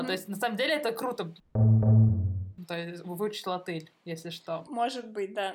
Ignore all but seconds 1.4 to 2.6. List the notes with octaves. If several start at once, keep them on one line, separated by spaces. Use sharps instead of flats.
A2
A2
F2
F#2